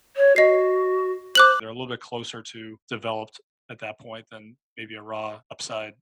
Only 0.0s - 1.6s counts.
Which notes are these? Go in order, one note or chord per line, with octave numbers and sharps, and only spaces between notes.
C#5
F#4 D#5 C7
C5 D6 F#6 F#7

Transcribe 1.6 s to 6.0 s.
They're a little bit closer to developed at that point than maybe a raw upside